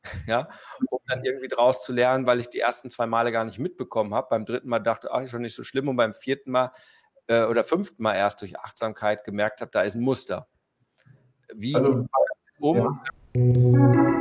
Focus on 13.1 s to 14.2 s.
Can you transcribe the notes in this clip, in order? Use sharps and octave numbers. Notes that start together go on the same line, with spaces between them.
B2
B2
C#4
E4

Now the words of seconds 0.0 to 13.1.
ja, um dann irgendwie draus zu lernen, weil ich die ersten zwei Male gar nicht mitbekommen habe. Beim dritten Mal dachte, ach, ist schon nicht so schlimm und beim vierten Mal äh, oder fünften Mal erst durch Achtsamkeit gemerkt habe, da ist ein Muster. Wie, also, um ja.